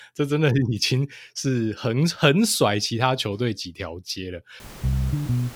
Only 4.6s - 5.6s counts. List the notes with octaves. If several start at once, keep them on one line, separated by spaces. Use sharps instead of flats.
C2
D3
B2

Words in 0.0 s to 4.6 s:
这真的已经是很很甩其他球队几条街了。